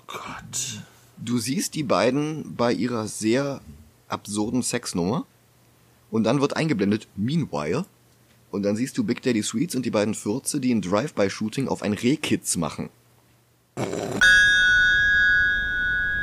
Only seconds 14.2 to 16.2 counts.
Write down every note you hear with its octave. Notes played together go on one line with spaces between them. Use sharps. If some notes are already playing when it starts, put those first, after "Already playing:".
F#6 G#6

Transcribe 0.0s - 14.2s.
Gott. Du siehst die beiden bei ihrer sehr absurden Sexnummer und dann wird eingeblendet, meanwhile, und dann siehst du Big Daddy Sweets und die beiden Fürze, die ein Drive-by-Shooting auf ein Rehkitz machen. Und